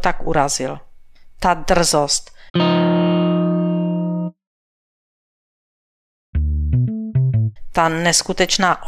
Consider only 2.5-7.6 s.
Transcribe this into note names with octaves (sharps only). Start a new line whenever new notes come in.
F3 D#4
D2
B2
A3
C3
A2